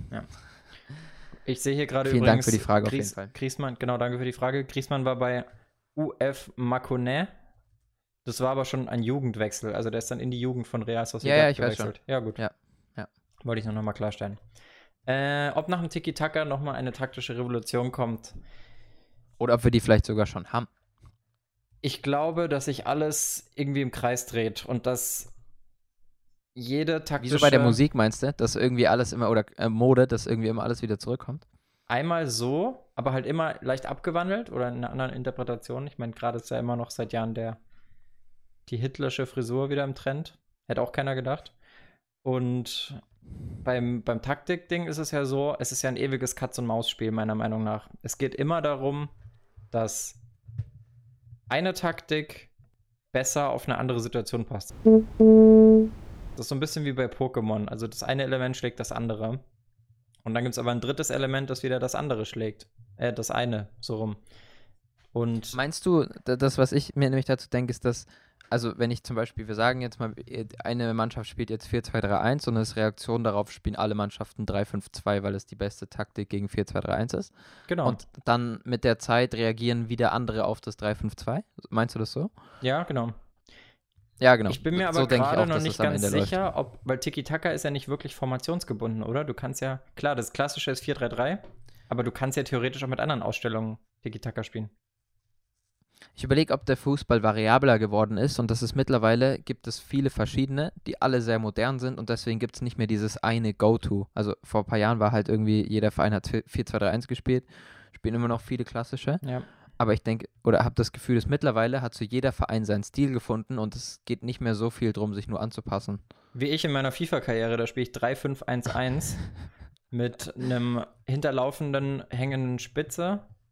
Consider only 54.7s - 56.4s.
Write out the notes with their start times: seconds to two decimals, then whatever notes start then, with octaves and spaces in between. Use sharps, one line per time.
54.86 A3
55.20 A3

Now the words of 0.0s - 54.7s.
ja. Ich sehe hier gerade Vielen übrigens. Dank für die Frage Gries, auf jeden Fall. Griesmann, genau, danke für die Frage. Griesmann war bei UF Maconet. Das war aber schon ein Jugendwechsel. Also der ist dann in die Jugend von Real Sociedad ja, ja, ich gewechselt. Weiß schon. Ja, gut. Ja, ja. Wollte ich noch mal klarstellen. Äh, ob nach dem Tiki-Taka nochmal eine taktische Revolution kommt. Oder ob wir die vielleicht sogar schon haben ich glaube, dass sich alles irgendwie im Kreis dreht und dass jede taktische. Wieso bei der Musik meinst du, dass irgendwie alles immer, oder äh, Mode, dass irgendwie immer alles wieder zurückkommt? Einmal so, aber halt immer leicht abgewandelt oder in einer anderen Interpretation. Ich meine, gerade ist ja immer noch seit Jahren der die hitlersche Frisur wieder im Trend. Hätte auch keiner gedacht. Und beim, beim Taktik-Ding ist es ja so, es ist ja ein ewiges Katz-und-Maus-Spiel, meiner Meinung nach. Es geht immer darum, dass eine Taktik besser auf eine andere Situation passt.